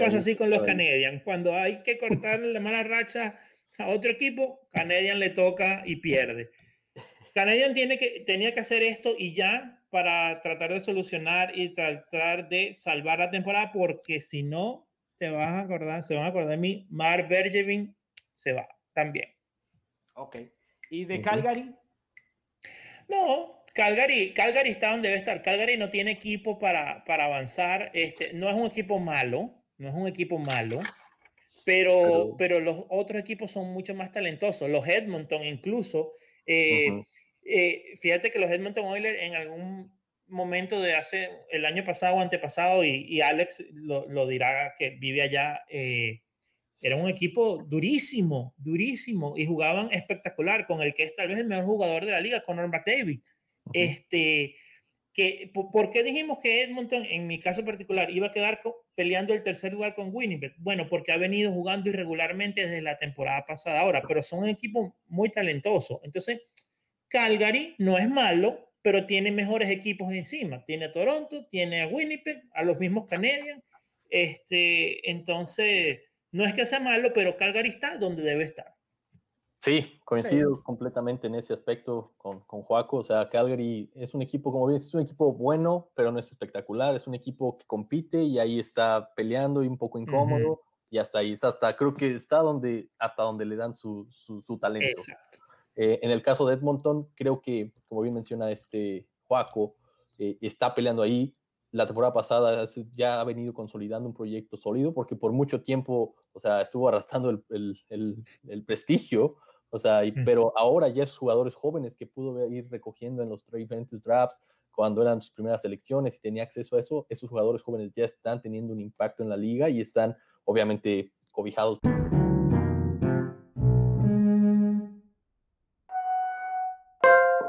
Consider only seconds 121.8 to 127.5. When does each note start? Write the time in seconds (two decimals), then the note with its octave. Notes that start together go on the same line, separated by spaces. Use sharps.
121.84 A2 D#3 B3
121.97 G#1 E2
122.12 C#2 D3 E3 F#3
122.50 F2 B2 D#3 A#3
123.01 G#2 C3 F3
123.58 B1
124.02 G#3
125.92 F#5
127.04 C5 F5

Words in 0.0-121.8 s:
pasa así con los Canadiens. Cuando hay que cortar la mala racha a otro equipo, Canadian le toca y pierde. Canadian tiene que, tenía que hacer esto y ya para tratar de solucionar y tratar de salvar la temporada, porque si no, te vas a acordar, se van a acordar de mí, Mar Bergevin se va también. Ok. ¿Y de Calgary? No, Calgary, Calgary está donde debe estar. Calgary no tiene equipo para, para avanzar. Este, no es un equipo malo, no es un equipo malo, pero, pero, los otros equipos son mucho más talentosos. Los Edmonton incluso. Eh, eh, fíjate que los Edmonton Oilers en algún momento de hace el año pasado o antepasado, y, Alex lo, dirá que vive allá, eh, era un equipo durísimo, durísimo, y jugaban espectacular con el que es tal vez el mejor jugador de la liga, Conor McDavid. este, que, ¿Por qué dijimos que Edmonton, en mi caso particular, iba a quedar peleando el tercer lugar con Winnipeg? Bueno, porque ha venido jugando irregularmente desde la temporada pasada ahora, pero son un equipo muy talentoso. Entonces, Calgary no es malo, pero tiene mejores equipos encima. Tiene a Toronto, tiene a Winnipeg, a los mismos Canadiens. Este, entonces, no es que sea malo, pero Calgary está donde debe estar. Sí, coincido completamente en ese aspecto con, con Joaco. O sea, Calgary es un equipo, como ves, es un equipo bueno, pero no es espectacular. Es un equipo que compite y ahí está peleando y un poco incómodo. Y hasta ahí, hasta creo que está donde, hasta donde le dan su, su, su talento. Exacto. Eh, en el caso de Edmonton, creo que, como bien menciona este Joaco, eh, está peleando ahí. La temporada pasada ya ha venido consolidando un proyecto sólido porque por mucho tiempo, o sea, estuvo arrastrando el, el, el, prestigio, o sea, pero ahora ya esos jugadores jóvenes que pudo ir recogiendo en los diferentes drafts cuando eran sus primeras selecciones y tenía acceso a eso, esos jugadores jóvenes ya están teniendo un impacto en la liga y están obviamente cobijados